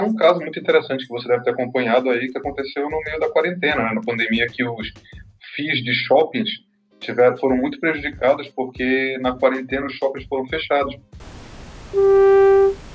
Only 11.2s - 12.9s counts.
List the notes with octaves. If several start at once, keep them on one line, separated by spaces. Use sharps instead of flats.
G4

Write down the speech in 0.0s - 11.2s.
um caso muito interessante que você deve ter acompanhado aí, que aconteceu no meio da quarentena, né? na pandemia, que os FIIs de shoppings tiveram, foram muito prejudicados porque na quarentena os shoppings foram fechados.